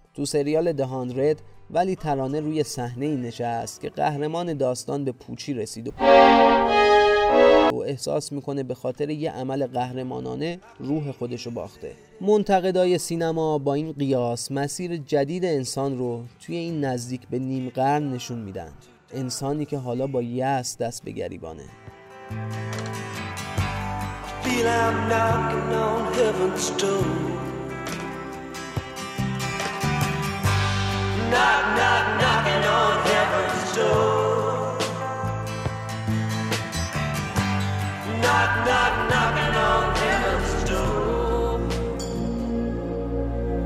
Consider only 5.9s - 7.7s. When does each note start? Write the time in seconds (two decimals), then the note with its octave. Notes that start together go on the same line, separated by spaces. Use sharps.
6.00 A#3 C#4 G4
6.65 G#4 D#5 G#5
7.29 B3 D#4 G#4 C#5 E5